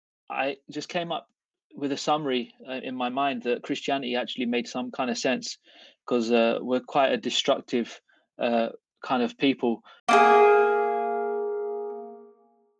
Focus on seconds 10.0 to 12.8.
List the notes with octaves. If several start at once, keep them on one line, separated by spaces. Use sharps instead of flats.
A#3 D4 G#4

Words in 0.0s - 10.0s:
I just came up with a summary uh, in my mind that Christianity actually made some kind of sense because uh, we're quite a destructive uh, kind of people